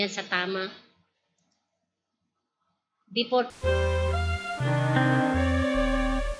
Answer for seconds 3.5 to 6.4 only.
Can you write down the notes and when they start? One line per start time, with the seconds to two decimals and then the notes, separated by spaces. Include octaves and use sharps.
3.63 E2 G3 C5
4.14 F5
4.60 C3 D#3 D4
4.96 C4
5.34 E2 C#5 D5
5.74 D#1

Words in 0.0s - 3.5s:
niya sa tama. Before